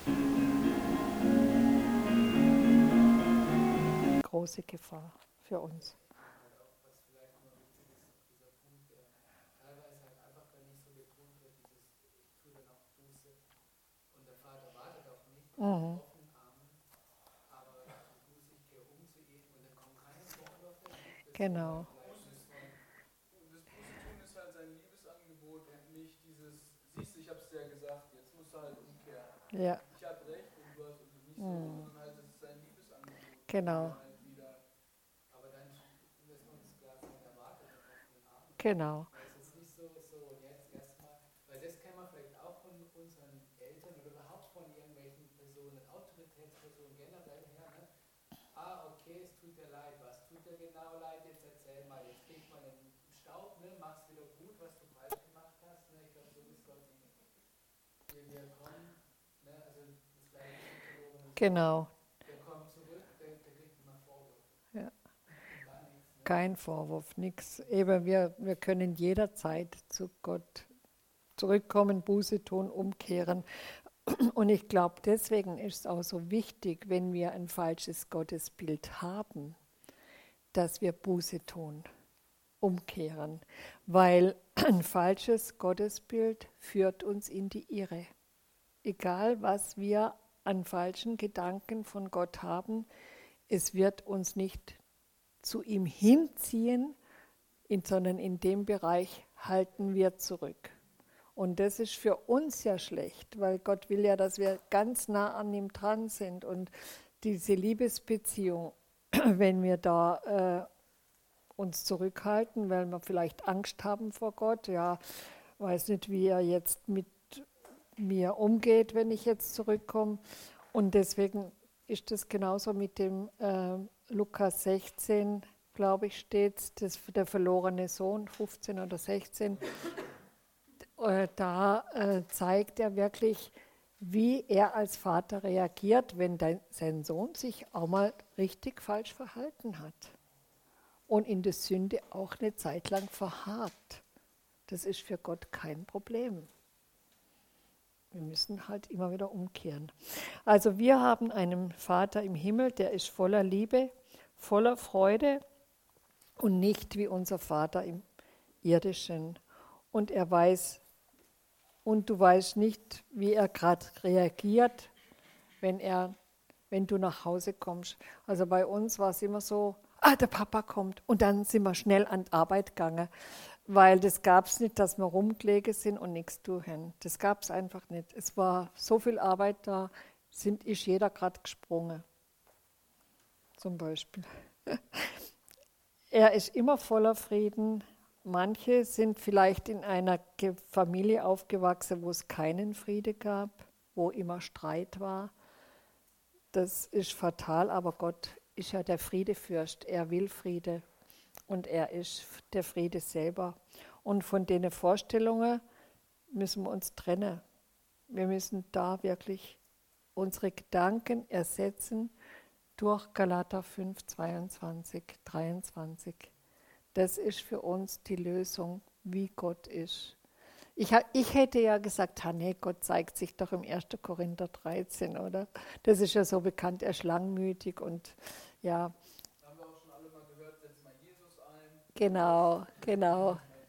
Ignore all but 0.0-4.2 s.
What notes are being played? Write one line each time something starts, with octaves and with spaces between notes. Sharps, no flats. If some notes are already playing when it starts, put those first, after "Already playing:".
C#3 G#3 C4
C#3 G#3 C4
G#3 C4 F4 A#4
G#3 C4 F4 A#4
A#2 G#3 C#4
A#2 G#3 C#4
A#2 G#3 D#4
A#2 G#3 D#4
D#3 A#3 C#4 G#4
D#3 A#3 C#4 G#4
A#3 F4 C5 D#5
A#3 F4 C5 D#5
D#3 G#3 C4 F#4
D#3 G#3 C4 F#4
G#3 C#4 F4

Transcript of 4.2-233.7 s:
große Gefahr für uns. Was vielleicht Ja, Ich hab recht und du hast und nicht so, Mhm. sondern halt, es ist sein Liebesangebot. Genau. Halt aber er Armen. genau. Es ist nicht so, so jetzt erstmal, weil das kennen wir vielleicht auch von unseren Eltern oder überhaupt von irgendwelchen Personen, Autoritätspersonen generell her. Ne? Ah, okay, es tut dir leid. Was tut dir genau leid? Jetzt erzähl mal, jetzt krieg mal den Staub, ne? mach's wieder gut, was du falsch gemacht hast. Ne? Ich glaube, so ist Gott. Wir, wir kommen, ne? also das gleiche Psychologen, Genau. der kommt zurück, der, der kriegt immer Vorwürfe. Ja. Kein Vorwurf, nichts. Eben, wir, wir können jederzeit zu Gott zurückkommen, Buße tun, umkehren. Und ich glaube, deswegen ist es auch so wichtig, wenn wir ein falsches Gottesbild haben, dass wir Buße tun, umkehren. Weil ein falsches Gottesbild führt uns in die Irre. Egal, was wir an falschen Gedanken von Gott haben, es wird uns nicht zu ihm hinziehen, in, sondern in dem Bereich halten wir zurück. Und das ist für uns ja schlecht, weil Gott will ja, dass wir ganz nah an ihm dran sind. Und diese Liebesbeziehung, wenn wir da äh, uns zurückhalten, weil wir vielleicht Angst haben vor Gott, ja, weiß nicht, wie er jetzt mit mir umgeht, wenn ich jetzt zurückkomme. Und deswegen ist das genauso mit dem äh, Lukas 16, glaube ich, steht das der verlorene Sohn, 15 oder 16. Äh, da äh, zeigt er wirklich, wie er als Vater reagiert, wenn dein, sein Sohn sich auch mal richtig falsch verhalten hat und in der Sünde auch eine Zeit lang verharrt. Das ist für Gott kein Problem. Wir müssen halt immer wieder umkehren. Also wir haben einen Vater im Himmel, der ist voller Liebe, voller Freude und nicht wie unser Vater im irdischen. Und er weiß, und du weißt nicht, wie er gerade reagiert, wenn er, wenn du nach Hause kommst. Also bei uns war es immer so, ah, der Papa kommt. Und dann sind wir schnell an die Arbeit gegangen, weil das gab es nicht, dass wir rumgelegen sind und nichts tun. Das gab es einfach nicht. Es war so viel Arbeit da, sind, ist jeder gerade gesprungen. Zum Beispiel. Er ist immer voller Frieden. Manche sind vielleicht in einer Familie aufgewachsen, wo es keinen Friede gab, wo immer Streit war. Das ist fatal, aber Gott ist ja der Friedefürst. Er will Friede und er ist der Friede selber. Und von den Vorstellungen müssen wir uns trennen. Wir müssen da wirklich unsere Gedanken ersetzen durch Galater 5, 22, 23. Das ist für uns die Lösung, wie Gott ist. Ich, ich hätte ja gesagt, nee, Gott zeigt sich doch im 1. Korinther 13, oder? Das ist ja so bekannt, er ist langmütig und ja. haben wir auch schon alle mal gehört, setz mal Jesus ein. Genau, genau.